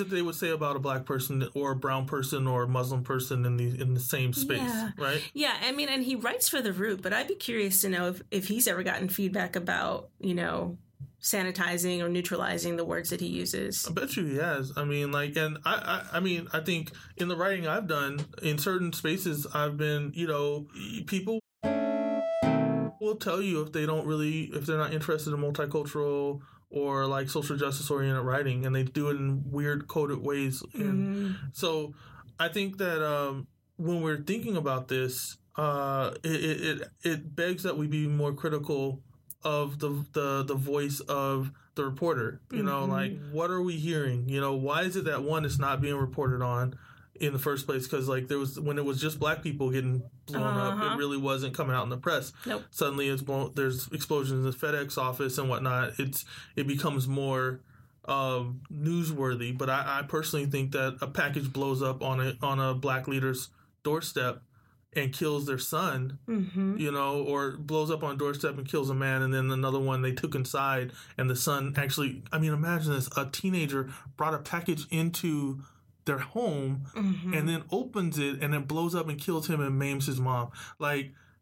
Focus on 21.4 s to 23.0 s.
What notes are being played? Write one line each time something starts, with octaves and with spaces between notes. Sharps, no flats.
A3 C#4 D4 E5
B2 D#3 A3 C4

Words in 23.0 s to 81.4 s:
will tell you if they don't really, if they're not interested in multicultural or like social justice oriented writing, and they do it in weird coded ways. And so, I think that um, when we're thinking about this, uh, it, it it it begs that we be more critical of the the the voice of the reporter. You know, like what are we hearing? You know, why is it that one is not being reported on in the first place? Because like there was when it was just black people getting blown up, it really wasn't coming out in the press. Nope. Suddenly, it's blown, there's explosions in the FedEx office and whatnot. It's it becomes more um, newsworthy. But I, I personally think that a package blows up on a on a black leader's doorstep and kills their son, mm-hmm. you know, or blows up on doorstep and kills a man, and then another one they took inside, and the son actually, I mean, imagine this: a teenager brought a package into their home mm-hmm. and then opens it and it blows up and kills him and maims his mom. Like